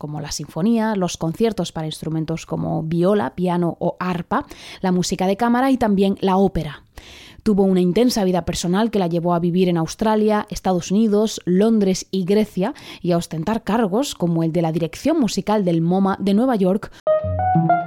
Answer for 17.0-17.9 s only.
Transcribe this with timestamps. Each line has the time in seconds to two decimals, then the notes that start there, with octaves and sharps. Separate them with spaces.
17.07 D#5
17.24 F#2
17.39 F#5
17.55 E3
17.69 F5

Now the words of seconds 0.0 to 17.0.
como la sinfonía, los conciertos para instrumentos como viola, piano o arpa, la música de cámara y también la ópera. Tuvo una intensa vida personal que la llevó a vivir en Australia, Estados Unidos, Londres y Grecia y a ostentar cargos como el de la dirección musical del MoMA de Nueva York